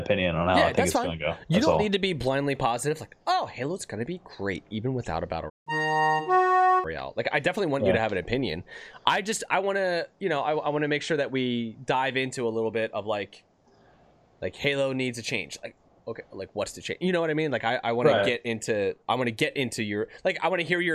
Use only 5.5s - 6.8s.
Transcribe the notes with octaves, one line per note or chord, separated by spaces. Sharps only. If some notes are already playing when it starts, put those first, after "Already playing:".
D#3 A#5
F#4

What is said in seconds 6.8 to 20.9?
royale. Like, I definitely want you to have an opinion. I just, I want to, you know, I, I want to make sure that we dive into a little bit of like, like Halo needs a change. Like, okay, like what's the change? You know what I mean? Like, I, I want Right. to get into, I want to get into your, like, I want to hear your